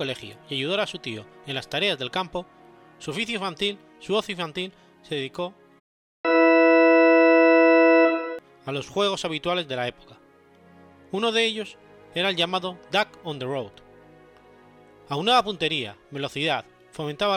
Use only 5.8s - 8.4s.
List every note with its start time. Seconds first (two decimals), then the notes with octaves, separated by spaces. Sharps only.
6.25 E4 B4 E5